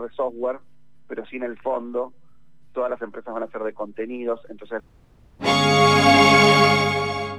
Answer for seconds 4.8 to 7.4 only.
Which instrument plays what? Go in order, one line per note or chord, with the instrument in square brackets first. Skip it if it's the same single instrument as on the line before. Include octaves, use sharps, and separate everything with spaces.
[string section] G1 G#3 C#4 G#4 F5 C#6